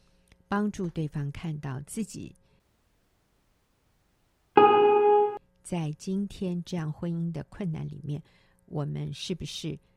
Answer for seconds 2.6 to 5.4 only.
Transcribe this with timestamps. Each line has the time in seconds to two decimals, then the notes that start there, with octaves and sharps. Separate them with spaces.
4.57 G#4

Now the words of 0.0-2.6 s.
帮助对方看到自己